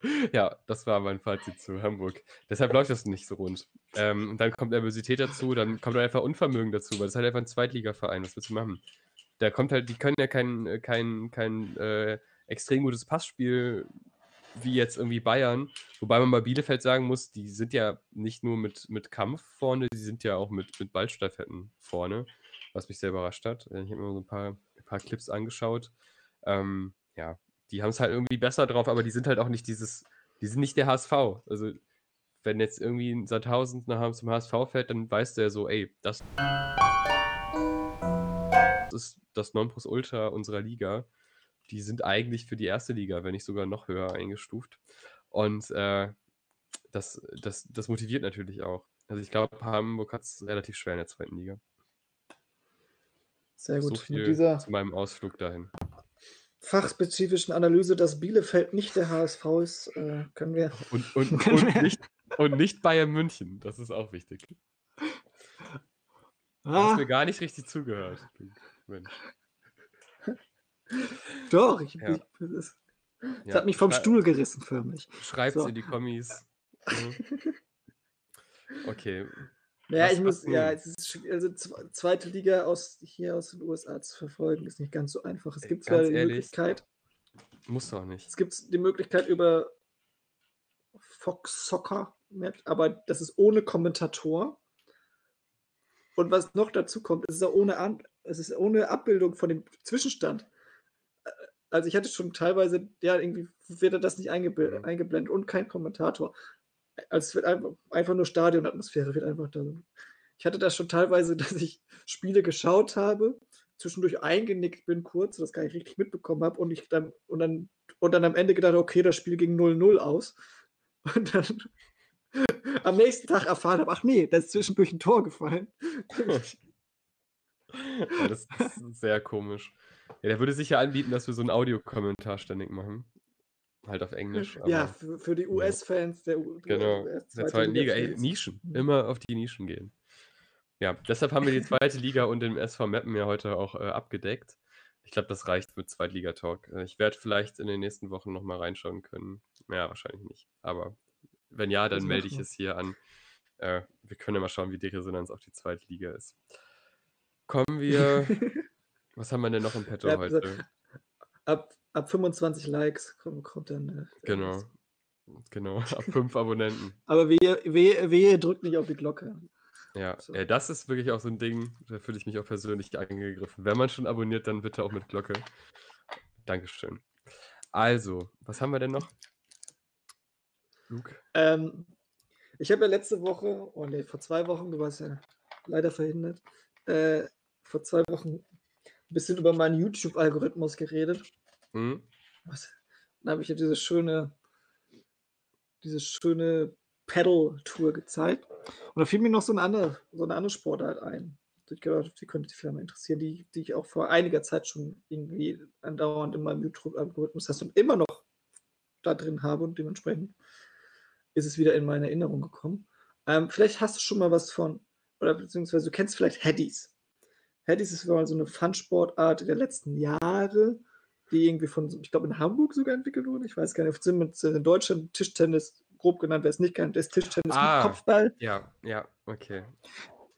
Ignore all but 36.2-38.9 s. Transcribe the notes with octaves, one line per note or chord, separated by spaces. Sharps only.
C#3 E6 F#6 G6
G5 C#6
D5 A#5
D#4 B4
F2 B4 E5
A#3 C5 F#5